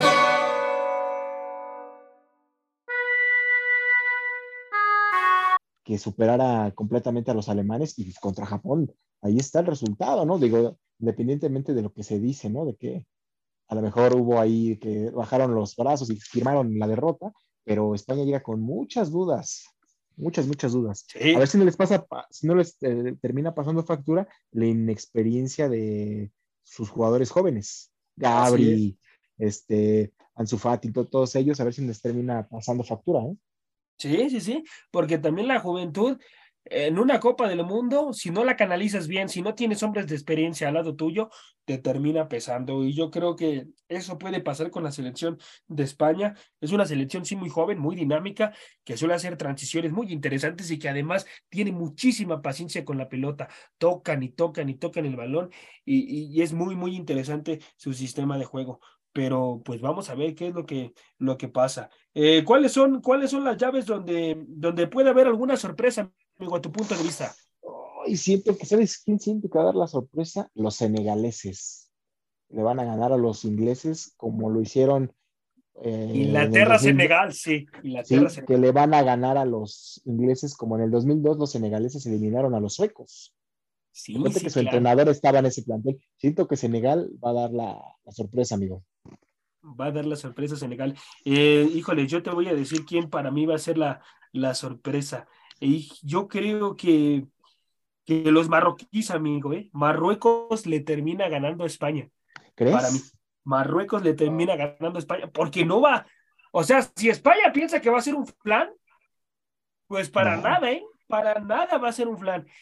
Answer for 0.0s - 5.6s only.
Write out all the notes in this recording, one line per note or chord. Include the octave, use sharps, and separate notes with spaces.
B3 D4 C#5
B4
G#4
F#4 C#6